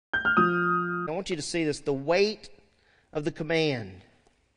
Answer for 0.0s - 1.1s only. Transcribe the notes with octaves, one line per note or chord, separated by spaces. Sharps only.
G6
F6
F3 D#6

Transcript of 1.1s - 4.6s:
I want you to see this the weight of the command.